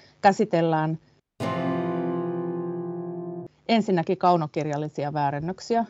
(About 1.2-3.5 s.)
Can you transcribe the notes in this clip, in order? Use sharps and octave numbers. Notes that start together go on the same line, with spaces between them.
C3 E3 F3 C4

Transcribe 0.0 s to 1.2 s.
käsitellään